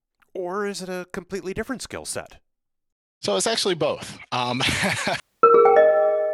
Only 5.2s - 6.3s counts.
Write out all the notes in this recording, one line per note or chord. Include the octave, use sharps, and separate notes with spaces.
A#4
G#4
G5
D#5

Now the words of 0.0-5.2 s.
or is it a completely different skill set so it's actually both. Um,